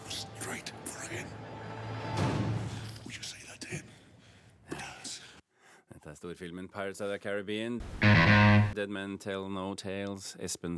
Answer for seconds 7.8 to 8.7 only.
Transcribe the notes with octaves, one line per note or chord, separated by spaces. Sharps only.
G#2
E2
G#2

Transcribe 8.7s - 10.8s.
Dead Men Tell No Tales. Espen